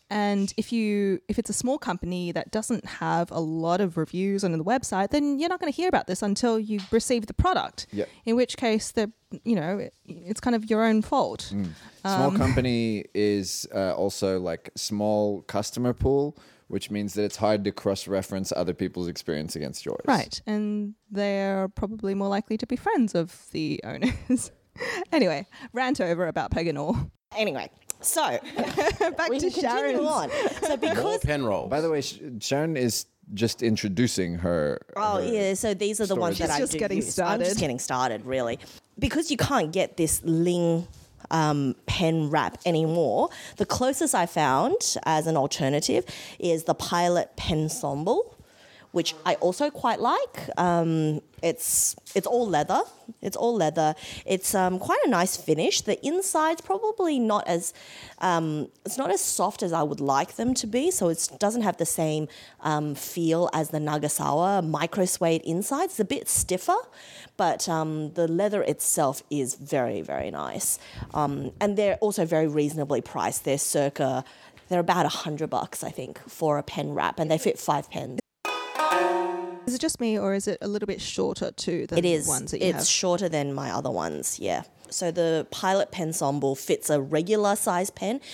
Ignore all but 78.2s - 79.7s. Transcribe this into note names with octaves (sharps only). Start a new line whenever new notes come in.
G#4 B4
C4 D#4
F3 F#3